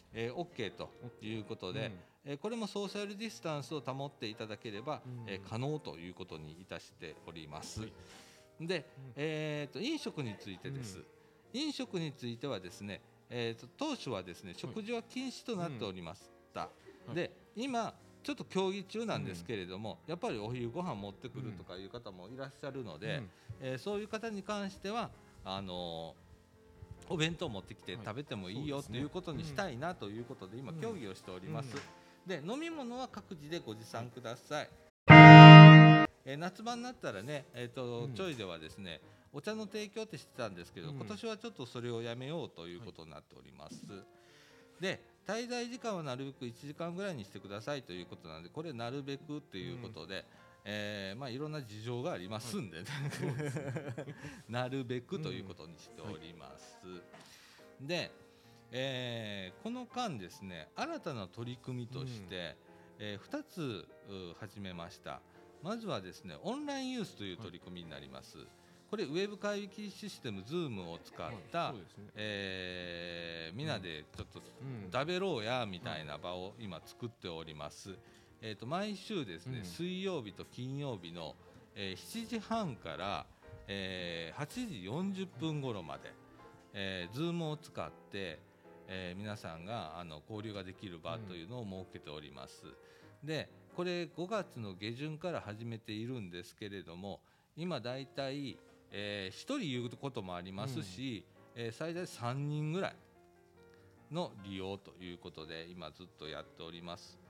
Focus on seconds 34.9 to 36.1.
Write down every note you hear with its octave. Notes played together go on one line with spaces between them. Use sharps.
D#3 G#3 D#4 F5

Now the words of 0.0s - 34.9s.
えー OK と いうことで、うん。えーこれもソーシャルディスタンスを保っていただければ、うん。えー可能ということにいたしております。はい。で、えー、と飲食についてです、うん。飲食についてはですね、えー、と当初はですね食事は禁止となっておりました。はい。で今ちょっと協議中なんですけれども、やっぱりお昼ご飯持ってくるとかいう方もいらっしゃるので、うん。えーそういう方に関してはあのーお弁当持ってきてはい食べてもいいよということにしたいなということで今うん。協議をしております。うんで飲み物は各自でご持参ください。